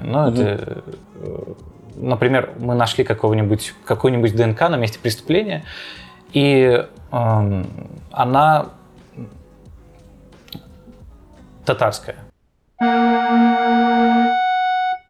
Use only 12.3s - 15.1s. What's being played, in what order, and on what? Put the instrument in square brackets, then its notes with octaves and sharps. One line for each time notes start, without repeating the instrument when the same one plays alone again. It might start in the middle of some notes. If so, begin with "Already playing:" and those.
[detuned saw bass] A#3 [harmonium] F#5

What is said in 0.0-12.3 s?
Ну, это, э, например, мы нашли какого-нибудь, какую-нибудь ДНК на месте преступления, и эм, она татарская.